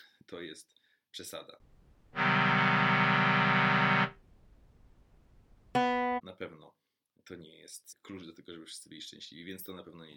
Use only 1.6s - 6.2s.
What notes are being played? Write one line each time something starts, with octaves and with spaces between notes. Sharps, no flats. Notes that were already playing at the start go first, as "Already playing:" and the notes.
C3 D#3 F#3 G3 B3
B3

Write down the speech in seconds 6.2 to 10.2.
Na pewno to nie jest klucz do tego, żeby wszyscy byli szczęśliwi, więc to na pewno nie